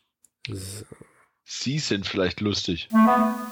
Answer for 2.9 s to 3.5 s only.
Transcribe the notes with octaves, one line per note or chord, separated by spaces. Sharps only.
A3
B3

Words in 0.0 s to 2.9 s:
So. Sie sind vielleicht lustig.